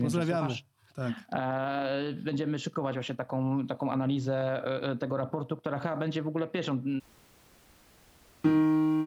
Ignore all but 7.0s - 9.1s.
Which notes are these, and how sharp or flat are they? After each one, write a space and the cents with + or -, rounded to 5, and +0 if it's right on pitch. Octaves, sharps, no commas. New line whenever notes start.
D#3 +5